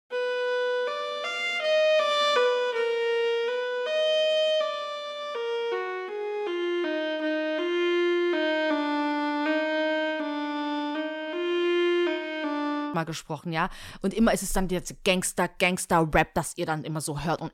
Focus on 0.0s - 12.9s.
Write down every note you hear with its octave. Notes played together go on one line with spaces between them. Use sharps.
B4
D5
F5
D#5
D5
B4
A#4
B4
D#5
D5
A#4
F#4
G#4
F4
D#4
D#4
F4
D#4
D4
D#4
D4
D#4
F4
D#4
D4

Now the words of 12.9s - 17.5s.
mal gesprochen, ja. Und immer ist es dann jetzt Gangster, Gangster-Rap, das ihr dann immer so hört und